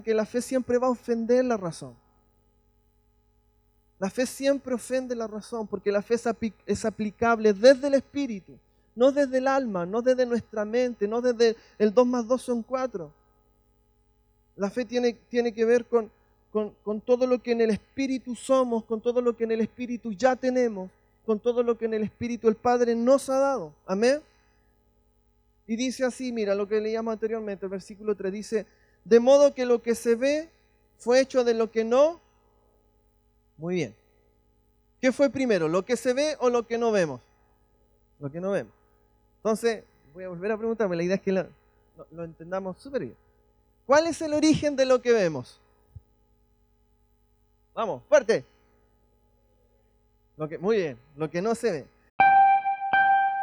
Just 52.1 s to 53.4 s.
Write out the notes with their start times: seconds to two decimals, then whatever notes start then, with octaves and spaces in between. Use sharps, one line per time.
52.20 G5
52.93 G5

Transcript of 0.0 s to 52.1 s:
que la fe siempre va a ofender la razón. La fe siempre ofende la razón porque la fe es aplicable desde el Espíritu no desde el alma, no desde nuestra mente, no desde el 2 más 2 son 4. La fe tiene, tiene que ver con, con, todo lo que en el Espíritu somos, con todo lo que en el Espíritu ya tenemos, con todo lo que en el Espíritu el Padre nos ha dado. Amén. Y dice así, mira lo que leíamos anteriormente, el versículo 3 dice, de modo que lo que se ve fue hecho de lo que no. Muy bien. ¿Qué fue primero, lo que se ve o lo que no vemos? Lo que no vemos. Entonces, voy a volver a preguntarme, la idea es que lo, entendamos súper bien. ¿Cuál es el origen de lo que vemos? Vamos, fuerte. Muy bien, lo que no se ve.